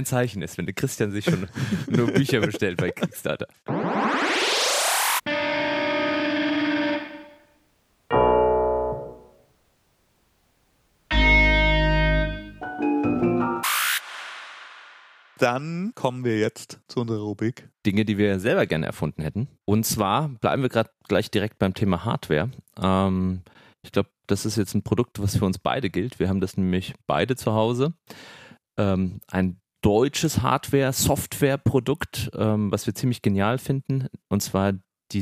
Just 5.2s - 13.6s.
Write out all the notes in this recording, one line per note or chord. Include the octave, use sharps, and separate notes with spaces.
D4 D#4
B1 B2 A#4
G#1 D#4
F#5 F#6
D4 F4 A4 G#5 D#7
A#1 B3 E6 D#7
A#2 F3 B3 D7 E7
G5 A#5 D6 E6 F6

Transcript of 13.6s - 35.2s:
Dann kommen wir jetzt zu unserer Rubrik. Dinge, die wir selber gerne erfunden hätten. Und zwar bleiben wir gerade gleich direkt beim Thema Hardware. Ähm, ich glaube, das ist jetzt ein Produkt, was für uns beide gilt. Wir haben das nämlich beide zu Hause. Ähm, ein deutsches Hardware-Software-Produkt, ähm, was wir ziemlich genial finden. Und zwar die